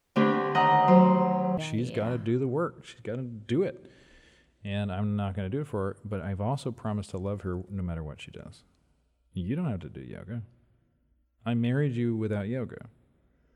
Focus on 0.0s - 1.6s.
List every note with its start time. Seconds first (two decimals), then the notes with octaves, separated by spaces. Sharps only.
0.16 D3 A3 C4 D4 G4 B4
0.55 D#2 D#5 F#5 A#5
0.88 F#3 C5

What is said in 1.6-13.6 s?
yeah, She's got to do the work. She's got to do it. And I'm not going to do it for her, but I've also promised to love her no matter what she does. You don't have to do yoga. I married you without yoga.